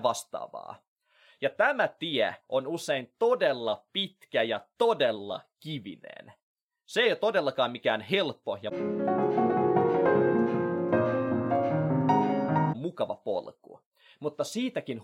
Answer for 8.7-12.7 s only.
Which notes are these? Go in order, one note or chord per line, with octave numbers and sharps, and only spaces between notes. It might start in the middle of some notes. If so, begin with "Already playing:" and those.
Already playing: F3 C#4
G#3
C#4
F#4
F3 G#4
A#3 F#4
F#4
F3 G#4
F3 F#4 A#4
C#4 A#4
G#4 C5
F3
A#3
F3
C#4
A#2 C5 D#5
C4
A#2
C#4 C#5 F5
D#3
C3
G#3 F#5 A#5
C#4
D#3
A#5